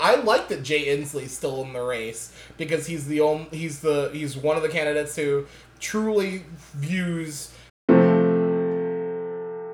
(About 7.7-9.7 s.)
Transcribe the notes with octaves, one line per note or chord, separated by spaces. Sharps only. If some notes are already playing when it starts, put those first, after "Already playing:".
C3 F3 A3 C4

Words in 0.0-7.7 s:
I like that Jay Inslee's still in the race because he's the only he's the he's one of the candidates who truly views